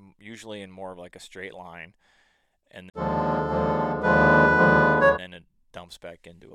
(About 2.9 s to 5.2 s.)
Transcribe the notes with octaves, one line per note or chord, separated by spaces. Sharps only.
D#2 D3 F3 G#3 A4
D#2 D3 F3 G#3
D#2 D3 F3 G#3 B4
D#2 D3 F3 G#3
C#5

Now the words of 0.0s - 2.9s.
usually in more of like a straight line, and